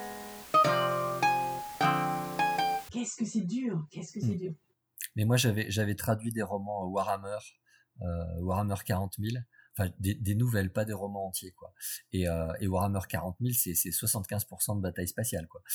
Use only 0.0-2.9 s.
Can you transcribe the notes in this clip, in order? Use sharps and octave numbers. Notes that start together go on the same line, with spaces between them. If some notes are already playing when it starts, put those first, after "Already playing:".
Already playing: G#3 B3
D#5
C3 F3 C4 D5
G#5
D3 F3 C4 G5
G#5
G5